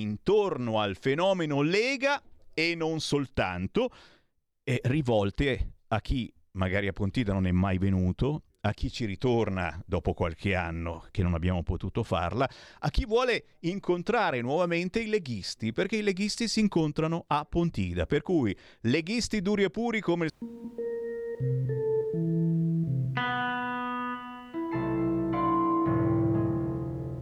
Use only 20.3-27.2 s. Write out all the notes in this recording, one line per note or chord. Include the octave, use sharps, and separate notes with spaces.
A#3
A#4
C3
A4
E3
C3
B3
E4
B1 C3 A3 A4 A5 C7
D4 E4 D5 F5 F#5 C6
F1 D2 A2 C3
G#3